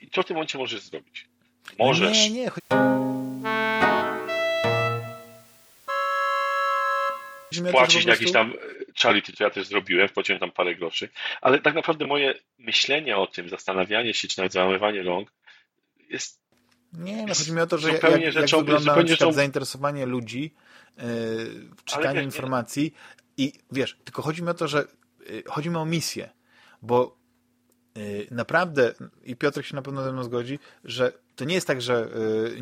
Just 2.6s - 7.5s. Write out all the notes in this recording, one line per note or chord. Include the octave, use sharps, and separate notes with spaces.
C3 G#3
A3
D#4 F#4 G#4
E5
A#2
C#5 C6 E6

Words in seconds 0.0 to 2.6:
i co w tym momencie możesz zrobić? Możesz nie,